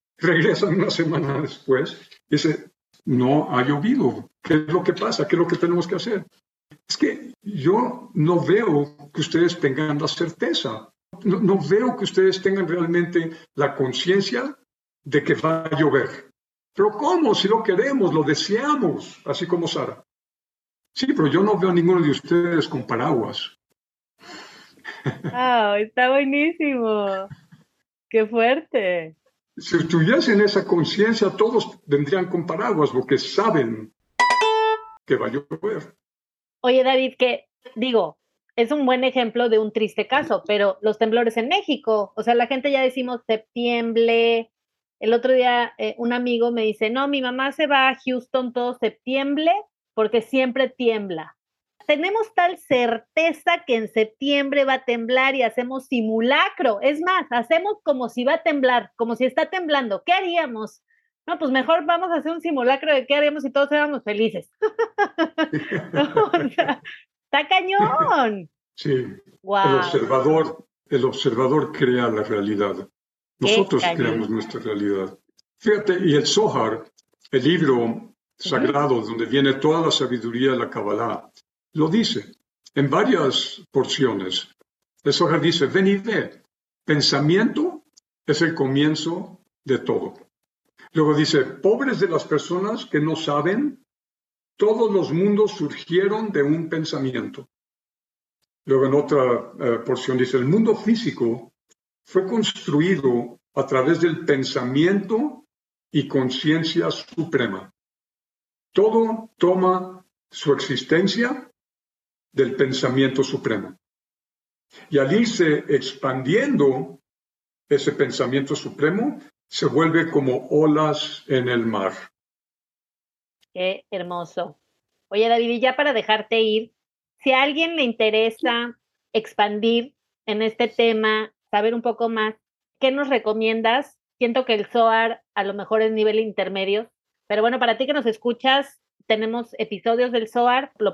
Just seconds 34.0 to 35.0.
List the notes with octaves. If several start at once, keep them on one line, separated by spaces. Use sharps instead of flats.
B5
B5
A4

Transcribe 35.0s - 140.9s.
que va a llover. Oye, David, que digo, es un buen ejemplo de un triste caso, pero los temblores en México, o sea, la gente ya decimos septiembre. El otro día eh, un amigo me dice, no, mi mamá se va a Houston todo septiembre porque siempre tiembla tenemos tal certeza que en septiembre va a temblar y hacemos simulacro. Es más, hacemos como si va a temblar, como si está temblando. ¿Qué haríamos? No, pues mejor vamos a hacer un simulacro de qué haríamos si todos éramos felices. está cañón. Sí. El observador, el observador crea la realidad. Nosotros creamos nuestra realidad. Fíjate, y el Zohar, el libro sagrado donde viene toda la sabiduría de la Kabbalah, lo dice en varias porciones. El Zohar dice, ven y ve, pensamiento es el comienzo de todo. Luego dice, pobres de las personas que no saben, todos los mundos surgieron de un pensamiento. Luego en otra eh, porción dice, el mundo físico fue construido a través del pensamiento y conciencia suprema. Todo toma su existencia del pensamiento supremo. Y al irse expandiendo ese pensamiento supremo, se vuelve como olas en el mar. Qué hermoso. Oye, David, y ya para dejarte ir, si a alguien le interesa expandir en este tema, saber un poco más, ¿qué nos recomiendas? Siento que el SOAR a lo mejor es nivel intermedio, pero bueno, para ti que nos escuchas, tenemos episodios del SOAR, lo